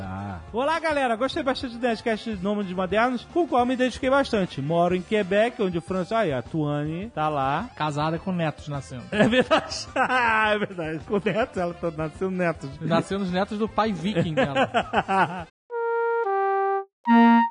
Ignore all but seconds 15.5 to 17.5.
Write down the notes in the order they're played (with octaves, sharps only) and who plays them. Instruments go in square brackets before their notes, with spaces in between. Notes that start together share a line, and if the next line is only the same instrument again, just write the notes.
[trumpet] A#4
G4
[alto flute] A#3 [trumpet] A#5